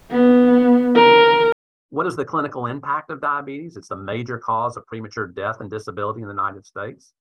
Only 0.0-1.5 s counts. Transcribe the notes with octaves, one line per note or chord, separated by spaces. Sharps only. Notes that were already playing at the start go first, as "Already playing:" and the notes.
B3
A#4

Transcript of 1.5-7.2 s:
What is the clinical impact of diabetes? It's the major cause of premature death and disability in the United States.